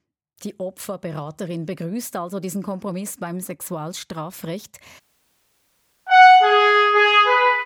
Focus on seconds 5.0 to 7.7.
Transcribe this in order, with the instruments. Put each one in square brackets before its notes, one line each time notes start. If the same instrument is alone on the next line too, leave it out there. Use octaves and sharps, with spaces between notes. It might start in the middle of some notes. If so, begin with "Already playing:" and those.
[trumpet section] F#5
G#4
G#4
B4